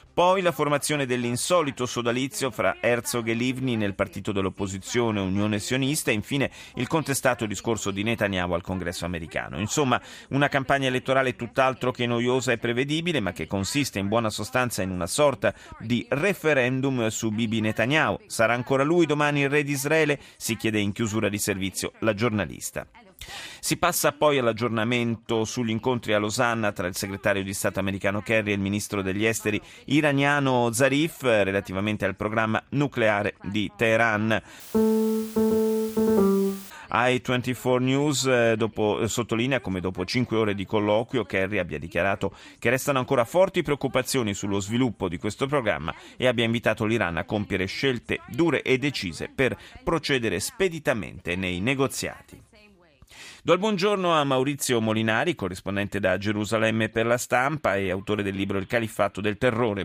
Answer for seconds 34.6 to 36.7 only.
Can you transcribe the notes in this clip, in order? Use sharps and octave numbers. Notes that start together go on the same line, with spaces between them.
A3
A3
A3
A3
A3
G3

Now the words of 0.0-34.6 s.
Poi la formazione dell'insolito sodalizio fra Herzog e Livni nel partito dell'opposizione Unione Sionista e infine il contestato discorso di Netanyahu al congresso americano. Insomma, una campagna elettorale tutt'altro che noiosa e prevedibile, ma che consiste in buona sostanza in una sorta di referendum su Bibi Netanyahu. Sarà ancora lui domani il re di Israele? Si chiede in chiusura di servizio la giornalista. Si passa poi all'aggiornamento sugli incontri a Losanna tra il segretario di Stato americano Kerry e il ministro degli esteri iraniano Zarif relativamente al programma nucleare di Teheran.